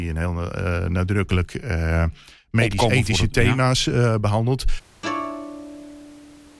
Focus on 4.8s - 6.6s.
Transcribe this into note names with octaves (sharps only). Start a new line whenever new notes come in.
D4 E4 F4 C#5 D5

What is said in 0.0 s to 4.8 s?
die een heel nadrukkelijk... eh, medisch-ethische ja. thema's eh, behandelt.